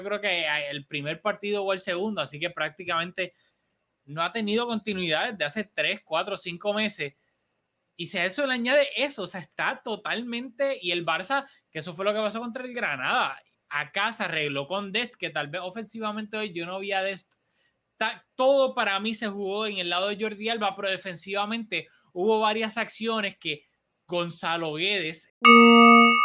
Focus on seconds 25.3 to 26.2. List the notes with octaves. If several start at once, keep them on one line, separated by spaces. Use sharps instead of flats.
A#3 D6 D#6 C#7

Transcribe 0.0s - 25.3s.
creo que el primer partido o el segundo, así que prácticamente no ha tenido continuidad desde hace tres, cuatro, cinco meses. Y si a eso le añade eso, o sea, está totalmente. Y el Barça, que eso fue lo que pasó contra el Granada, acá se arregló con Dest, que tal vez ofensivamente hoy yo no vi a todo para mí se jugó en el lado de Jordi Alba, pero defensivamente hubo varias acciones que Gonzalo Guedes